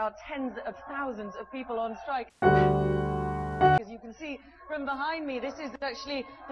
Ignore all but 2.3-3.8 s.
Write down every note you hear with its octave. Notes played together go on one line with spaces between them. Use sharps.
D2 D3 G3 F#4 F#5
D3 F#4 F#5